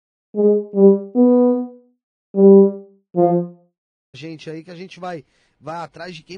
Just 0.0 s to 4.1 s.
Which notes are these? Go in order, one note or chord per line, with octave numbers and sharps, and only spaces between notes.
G#3
G3
B3
G3
F3